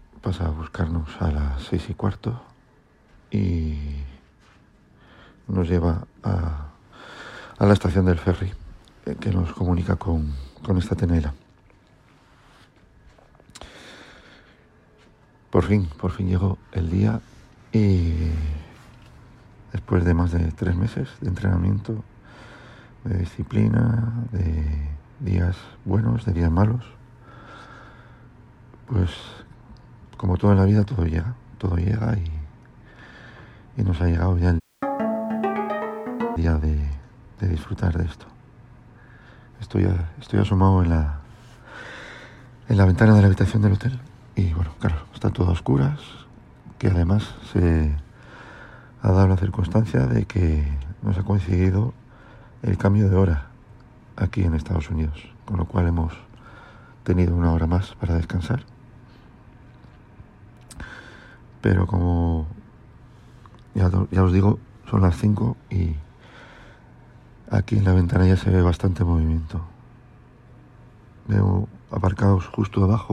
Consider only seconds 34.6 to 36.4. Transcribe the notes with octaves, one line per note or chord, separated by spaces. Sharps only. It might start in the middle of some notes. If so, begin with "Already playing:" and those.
C#4
A3
A3
G4
G#4
D#5
A4
B3
A#3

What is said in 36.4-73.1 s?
día de, disfrutar de esto. Estoy, estoy asomado en la, en la ventana de la habitación del hotel. Y bueno, claro, está todo a oscuras, que además se ha dado la circunstancia de que nos ha coincidido el cambio de hora aquí en Estados Unidos, con lo cual hemos tenido una hora más para descansar. Pero como ya, os digo, son las 5 y aquí en la ventana ya se ve bastante movimiento. Veo aparcados justo abajo